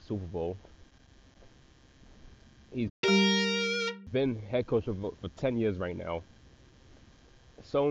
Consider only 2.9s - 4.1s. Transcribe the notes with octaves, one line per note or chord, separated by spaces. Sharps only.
G3 G4 A#4